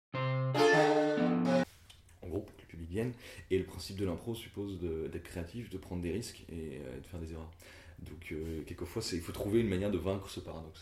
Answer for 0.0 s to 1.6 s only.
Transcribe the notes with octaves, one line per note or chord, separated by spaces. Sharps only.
C3 C5
D4 F4 G#4 A4 F5 G#5
D3
F3 B3
C3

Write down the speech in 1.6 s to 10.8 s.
en gros pour que le public vienne, et le principe de l'impro suppose d'être créatif, de prendre des risques et, de faire des erreurs. Donc quelquefois il faut trouver une manière de vaincre ce paradoxe.